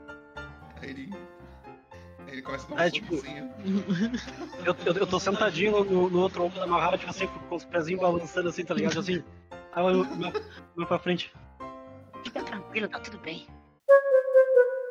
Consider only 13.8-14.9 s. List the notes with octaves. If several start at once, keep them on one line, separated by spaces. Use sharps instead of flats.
C#5
C5
C5
B4